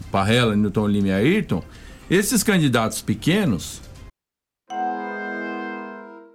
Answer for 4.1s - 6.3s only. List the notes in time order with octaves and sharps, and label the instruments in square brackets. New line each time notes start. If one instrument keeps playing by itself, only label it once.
[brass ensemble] G#3 B3 [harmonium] E4 A#4 [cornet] C5 [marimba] F#5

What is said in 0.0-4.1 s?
Parrela, Newton Lima e Ayrton, esses candidatos pequenos,